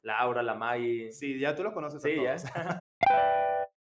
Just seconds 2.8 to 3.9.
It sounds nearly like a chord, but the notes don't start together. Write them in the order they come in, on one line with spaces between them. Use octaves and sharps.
F5 G5 B4 E5 D5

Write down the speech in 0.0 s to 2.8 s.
Laura, la May. Sí, ya tú los conoces. Sí, ya.